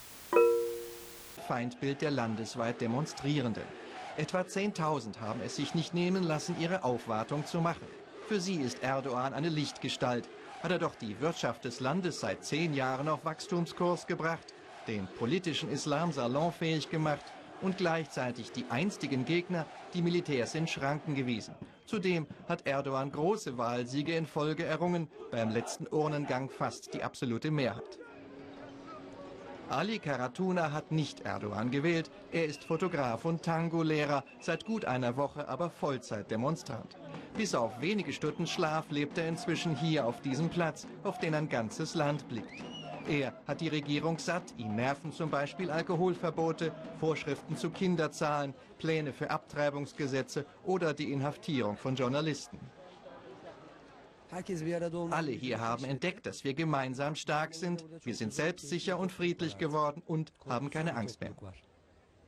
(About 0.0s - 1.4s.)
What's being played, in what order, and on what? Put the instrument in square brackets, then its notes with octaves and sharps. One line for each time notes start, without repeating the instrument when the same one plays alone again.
[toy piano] F4 A#4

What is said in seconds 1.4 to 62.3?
Feindbild der landesweit Demonstrierenden. Etwa 10.000 haben es sich nicht nehmen lassen, ihre Aufwartung zu machen. Für sie ist Erdogan eine Lichtgestalt. Hat er doch die Wirtschaft des Landes seit zehn Jahren auf Wachstumskurs gebracht, den politischen Islam salonfähig gemacht und gleichzeitig die einstigen Gegner, die Militärs in Schranken gewiesen. Zudem hat Erdogan große Wahlsiege in Folge errungen, beim letzten Urnengang fast die absolute Mehrheit. Ali Karatuna hat nicht Erdogan gewählt. Er ist Fotograf und Tango-Lehrer, seit gut einer Woche aber Vollzeitdemonstrant. Bis auf wenige Stunden Schlaf lebt er inzwischen hier auf diesem Platz, auf den ein ganzes Land blickt. Er hat die Regierung satt, ihn nerven zum Beispiel Alkoholverbote, Vorschriften zu Kinderzahlen, Pläne für Abtreibungsgesetze oder die Inhaftierung von Journalisten. Alle hier haben entdeckt, dass wir gemeinsam stark sind. Wir sind selbstsicher und friedlich geworden und haben keine Angst mehr.